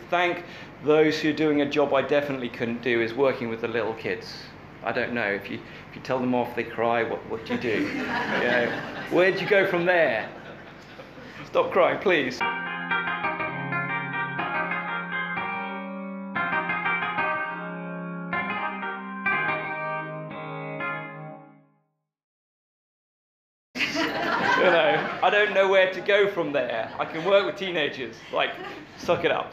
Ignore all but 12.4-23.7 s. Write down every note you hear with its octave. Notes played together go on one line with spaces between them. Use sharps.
F3 C4 G4 A#4
F4 G#4
G4 A#4
F4 G#4
D#4 G4
C#3 F3 C4 D#4 G4
F4
G4 A#4
G4 A#4
F3 G#3 C#4 F4 G#4
D#4 G4
F4 G#4
G4 A#4
G#4 C5
G3 C#4 G4 A#4
F3 C4 F4
D#4 G4
F4 G#4
G4 A#4
F4 G#4
D#4 G4
F3 G#3 C#4
G3 C4 F4
G#4
D#4 G4
G4 A#4
G4
D#3 G#3 C4 F4 G#4
D#4 G4
D#4 G4
D#3 G#3 C#4
F4 G#4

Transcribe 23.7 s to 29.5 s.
you know, I don't know where to go from there. I can work with teenagers. Like, suck it up.